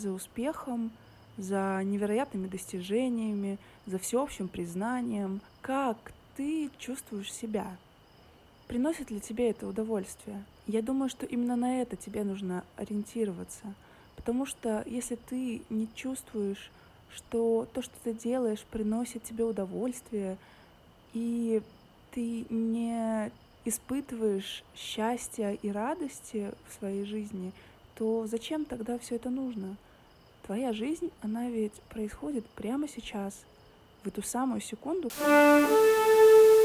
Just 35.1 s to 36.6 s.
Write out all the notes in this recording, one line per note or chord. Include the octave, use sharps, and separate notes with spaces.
D4
A4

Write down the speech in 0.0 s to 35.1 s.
за успехом, за невероятными достижениями, за всеобщим признанием, как ты чувствуешь себя? Приносит ли тебе это удовольствие? Я думаю, что именно на это тебе нужно ориентироваться. Потому что если ты не чувствуешь, что то, что ты делаешь, приносит тебе удовольствие, и ты не испытываешь счастья и радости в своей жизни, то зачем тогда все это нужно? Твоя жизнь, она ведь происходит прямо сейчас, в эту самую секунду,